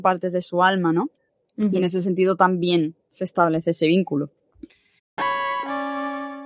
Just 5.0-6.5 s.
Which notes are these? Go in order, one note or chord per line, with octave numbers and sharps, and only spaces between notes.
C#5 B5
C#4 D5